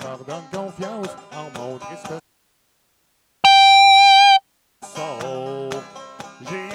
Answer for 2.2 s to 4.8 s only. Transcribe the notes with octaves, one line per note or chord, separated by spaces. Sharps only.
G5